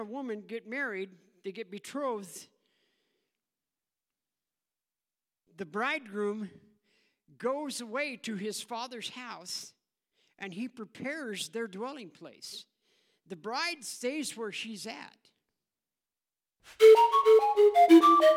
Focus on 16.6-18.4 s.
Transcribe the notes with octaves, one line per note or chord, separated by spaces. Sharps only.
A4
A#5
C#6
A4
G#5
G#4
F5
E4
D6
D#5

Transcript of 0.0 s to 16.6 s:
woman get married, they get betrothed, the bridegroom goes away to his father's house and he prepares their dwelling place. The bride stays where she's at.